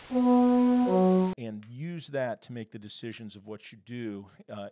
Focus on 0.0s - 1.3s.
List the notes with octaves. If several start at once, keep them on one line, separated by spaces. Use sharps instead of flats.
B3
F#3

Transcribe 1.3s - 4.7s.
and use that to make the decisions of what you do uh,